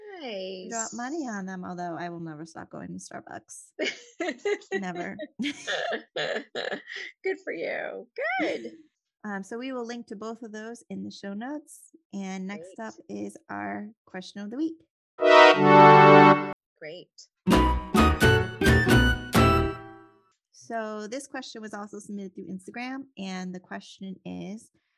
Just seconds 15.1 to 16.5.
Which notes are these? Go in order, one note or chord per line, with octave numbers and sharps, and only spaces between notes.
D#4 F#4 A#4 B4 D#5 E5
D3 G3 D4 F#4 A4